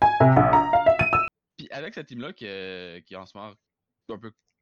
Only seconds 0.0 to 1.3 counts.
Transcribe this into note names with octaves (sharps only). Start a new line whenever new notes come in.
G#5
C3
A#1
A#5
F5
E5
D#7
E6